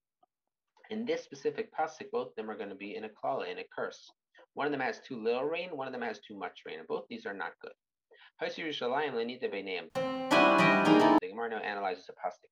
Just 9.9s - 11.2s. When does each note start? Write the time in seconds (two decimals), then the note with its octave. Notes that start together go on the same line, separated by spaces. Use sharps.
9.95 C4
10.31 G3 D4 E4 F#4 G4 G#5
10.58 G3 D4 D#5 G5
10.85 A#3 D#4 F4 G#4
10.99 E4 A4